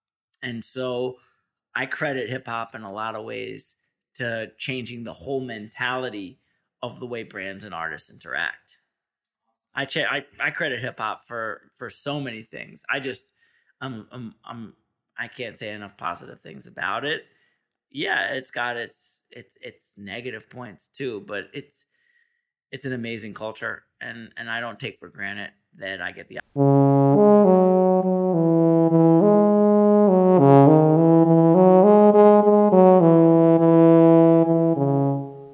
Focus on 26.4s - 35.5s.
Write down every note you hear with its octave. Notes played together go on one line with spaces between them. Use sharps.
C#3
G#3
F#3
F#3
E3
E3
G#3
F#3
C#3
D#3
E3
E3
F#3
G#3
G#3
G#3
F#3
E3
E3
E3
C#3